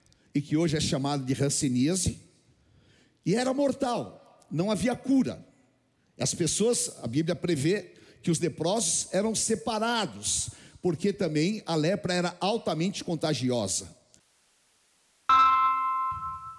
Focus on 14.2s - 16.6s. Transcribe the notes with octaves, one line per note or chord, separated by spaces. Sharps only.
C6 E6